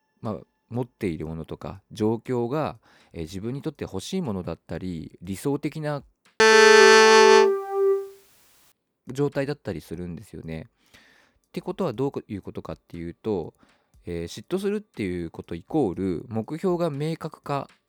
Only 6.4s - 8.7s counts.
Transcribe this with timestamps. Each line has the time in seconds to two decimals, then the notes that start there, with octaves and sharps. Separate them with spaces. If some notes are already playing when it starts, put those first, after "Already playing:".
Already playing: A3
6.52 G#4
6.80 G4